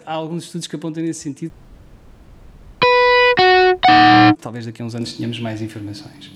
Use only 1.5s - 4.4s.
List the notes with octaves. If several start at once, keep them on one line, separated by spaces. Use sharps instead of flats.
B4
F#4
D#4 F#5